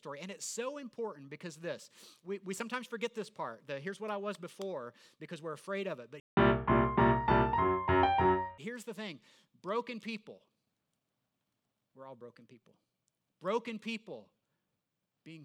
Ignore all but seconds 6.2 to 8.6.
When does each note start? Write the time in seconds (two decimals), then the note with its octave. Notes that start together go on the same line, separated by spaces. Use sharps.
6.37 C2 A#2 G3
6.68 C2 A#2 G3 C6
6.97 C2 A#2 G3 A#5
7.28 C2 A#2 G3 A5
7.53 A#5
7.58 F#2 F#3 C6
7.88 F#2 F#3 A#5
8.03 G5
8.18 F#2 F#3 A#5